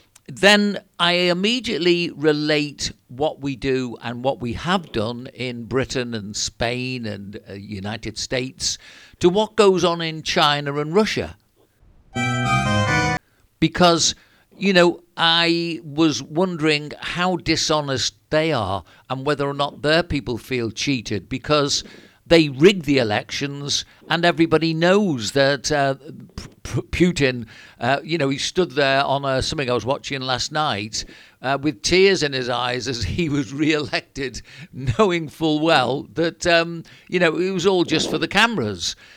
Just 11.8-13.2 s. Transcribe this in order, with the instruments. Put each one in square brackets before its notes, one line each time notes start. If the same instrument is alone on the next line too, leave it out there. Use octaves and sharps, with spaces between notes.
[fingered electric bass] B2 [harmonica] E5 G5
[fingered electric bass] C2 [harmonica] F5 G5 D#6
[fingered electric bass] G#2 [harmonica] C5 D#5
[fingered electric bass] E1 D2 D#3 [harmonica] B4 D5 F#5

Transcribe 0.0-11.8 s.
then I immediately relate what we do and what we have done in Britain and Spain and uh, United States to what goes on in China and Russia.